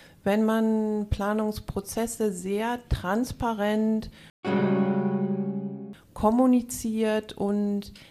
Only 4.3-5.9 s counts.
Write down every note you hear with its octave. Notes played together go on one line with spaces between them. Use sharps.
C#3 G3 G#3 C#4 F#4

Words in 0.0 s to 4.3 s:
wenn man Planungsprozesse sehr transparent